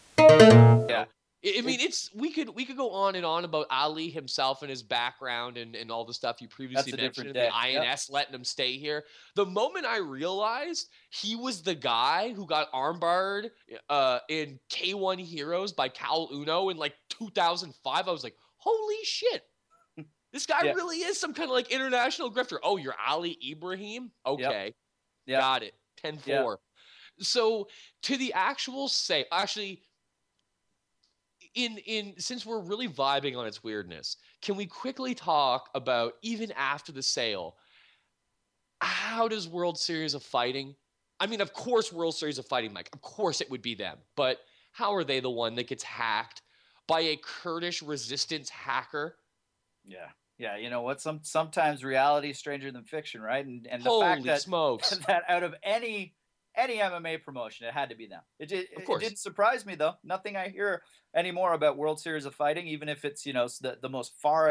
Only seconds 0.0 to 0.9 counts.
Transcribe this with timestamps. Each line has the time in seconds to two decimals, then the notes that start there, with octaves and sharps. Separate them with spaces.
0.18 D#4
0.29 D#3
0.40 A3
0.50 A#2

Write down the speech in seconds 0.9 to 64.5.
Yeah. I mean, it's we could we could go on and on about Ali himself and his background and, and all the stuff you previously mentioned, the day. Yep. INS letting him stay here. The moment I realized he was the guy who got armbarred uh, in K1 Heroes by Caol Uno in like 2005, I was like, holy shit. This guy Yeah. really is some kind of like international grifter. Oh, you're Ali Ibrahim? Okay. Yep. Got it. 10 4. So to the actual say, actually, in in since we're really vibing on its weirdness, can we quickly talk about even after the sale? How does World Series of Fighting? I mean, of course, World Series of Fighting, Mike. Of course, it would be them. But how are they the one that gets hacked by a Kurdish resistance hacker? Yeah. Yeah, you know what? Some sometimes reality is stranger than fiction, right? And and the Holy fact that smokes! that out of any any MMA promotion, it had to be them. It, did, Of it didn't surprise me though. Nothing I hear anymore about World Series of Fighting, even if it's you know the the most far